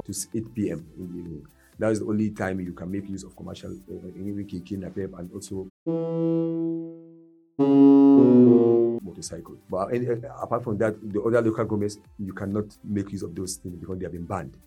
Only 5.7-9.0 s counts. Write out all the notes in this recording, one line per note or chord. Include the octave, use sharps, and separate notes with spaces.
E3
C#3
B2
A#2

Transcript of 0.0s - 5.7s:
to 8 p.m. in the evening. That is the only time you can make use of commercial, uh, napep, and also